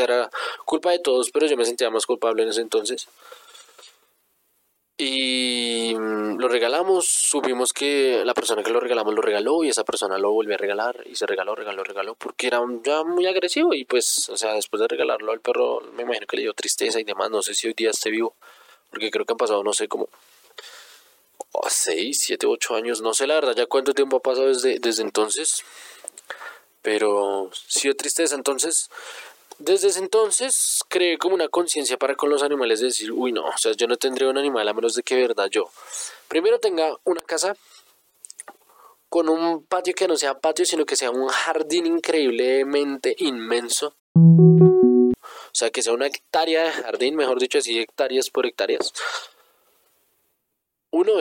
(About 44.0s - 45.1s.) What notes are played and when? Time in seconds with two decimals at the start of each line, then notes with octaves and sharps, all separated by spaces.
44.16 E3
44.39 F#4
44.61 F#4
44.83 B3